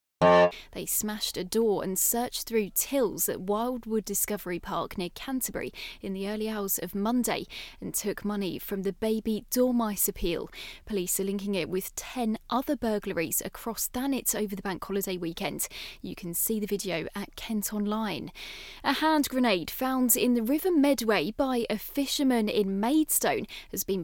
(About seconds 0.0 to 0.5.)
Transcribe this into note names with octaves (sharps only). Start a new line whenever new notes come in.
F2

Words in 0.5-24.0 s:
They smashed a door and searched through tills at Wildwood Discovery Park near Canterbury in the early hours of Monday and took money from the baby dormice appeal. Police are linking it with 10 other burglaries across Thanet over the bank holiday weekend. You can see the video at Kent Online. A hand grenade found in the River Medway by a fisherman in Maidstone has been